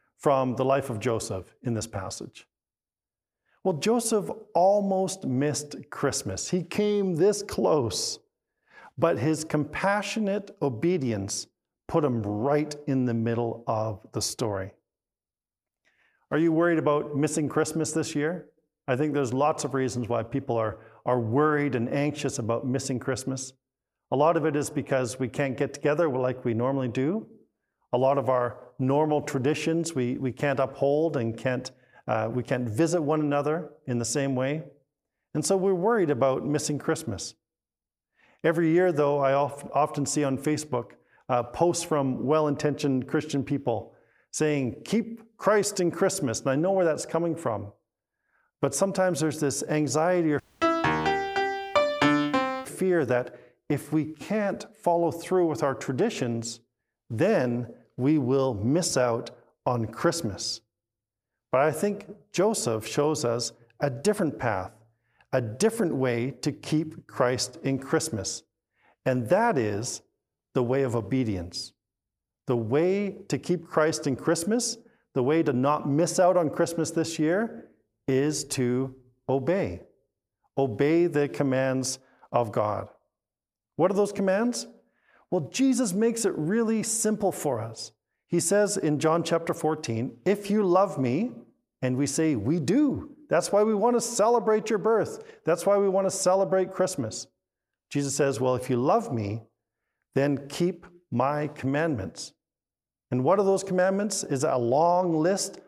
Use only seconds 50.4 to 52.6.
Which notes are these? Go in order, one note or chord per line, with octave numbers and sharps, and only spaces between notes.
E4
D#2
G4
G4
D5
D3
C4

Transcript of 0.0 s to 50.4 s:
from the life of Joseph in this passage? Well, Joseph almost missed Christmas. He came this close, but his compassionate obedience put him right in the middle of the story. Are you worried about missing Christmas this year? I think there's lots of reasons why people are, are worried and anxious about missing Christmas. A lot of it is because we can't get together like we normally do. A lot of our normal traditions we, we can't uphold and can't, uh, we can't visit one another in the same way. And so we're worried about missing Christmas. Every year, though, I often see on Facebook uh, posts from well intentioned Christian people saying, Keep Christ in Christmas. And I know where that's coming from. But sometimes there's this anxiety or